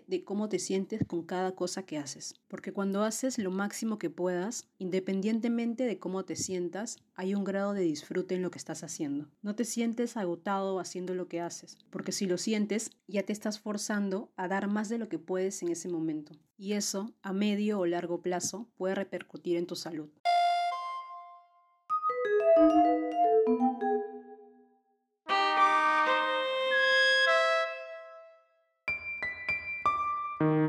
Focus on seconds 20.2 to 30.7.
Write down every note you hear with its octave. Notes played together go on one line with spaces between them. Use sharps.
F5
C6
D#6
B4
G#4
E5
D#4
F5
B4
F5
A4
B3
G5
G#4
D#4 G4
D6
C5
G#6
E5
D7
B6
D7
D6
D#3